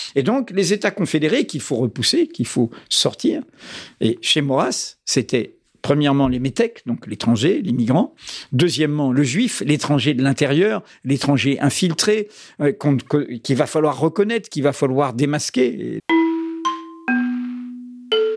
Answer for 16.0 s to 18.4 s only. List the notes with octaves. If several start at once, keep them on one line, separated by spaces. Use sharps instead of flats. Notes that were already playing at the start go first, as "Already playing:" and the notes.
E4
C6
B3
A4